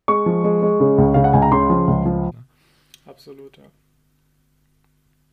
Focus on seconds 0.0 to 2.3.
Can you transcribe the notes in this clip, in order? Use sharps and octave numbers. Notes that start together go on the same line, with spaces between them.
G#3 C#6
F3
G#3
G#3
C#3
C#2
C#3 F5
F#5
C#2 G#5
A#5
C#3 C6
F3
C#2
F3